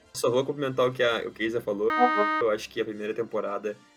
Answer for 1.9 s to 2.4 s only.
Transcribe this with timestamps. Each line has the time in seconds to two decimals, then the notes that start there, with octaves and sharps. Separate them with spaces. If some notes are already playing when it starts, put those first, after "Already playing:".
Already playing: D#4
1.99 B3
2.16 G#3